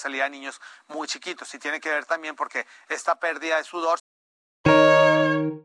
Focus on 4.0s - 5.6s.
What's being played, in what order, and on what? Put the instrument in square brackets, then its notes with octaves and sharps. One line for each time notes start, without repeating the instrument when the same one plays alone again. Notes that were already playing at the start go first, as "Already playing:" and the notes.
[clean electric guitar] D#3 A#4 [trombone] D#4 [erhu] C#5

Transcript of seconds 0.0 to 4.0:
salir a niños muy chiquitos y tiene que ver también porque esta pérdida de sudor